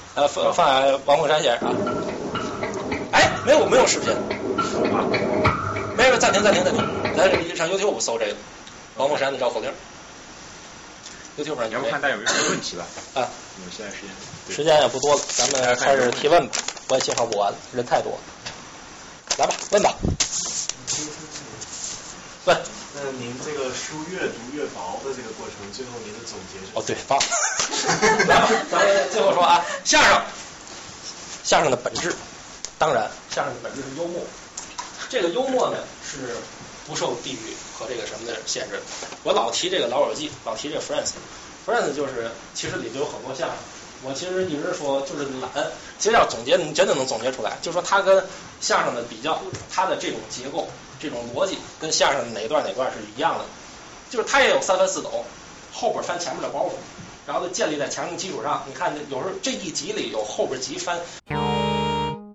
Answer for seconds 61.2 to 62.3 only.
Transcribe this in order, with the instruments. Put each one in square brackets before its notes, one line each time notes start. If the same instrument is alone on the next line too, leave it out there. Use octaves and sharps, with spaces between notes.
[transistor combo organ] D2 [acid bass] D3 [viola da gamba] G#3 [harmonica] A#4